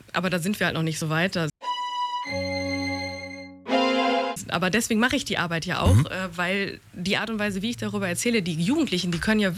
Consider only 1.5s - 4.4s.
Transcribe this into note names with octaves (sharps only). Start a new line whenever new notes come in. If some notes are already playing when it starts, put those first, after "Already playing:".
B5
F#2 C#4 C7
A#3 C4 G#4 B4 C5 F5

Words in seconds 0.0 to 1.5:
aber da sind wir halt noch nicht so weit.